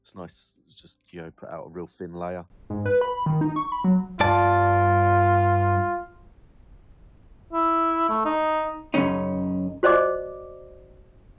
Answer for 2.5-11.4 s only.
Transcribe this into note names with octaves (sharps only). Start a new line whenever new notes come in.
G#2
B4
B5
D#3
D#4
C#6
B5
F#3
G2 F4 D5 A5
E4
A3
D#4
F#2 A2 C#3 C#4 D#4
F#4 C5 D5 D#5 D6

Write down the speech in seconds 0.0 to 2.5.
It's nice, it's just you know, put out a real thin layer.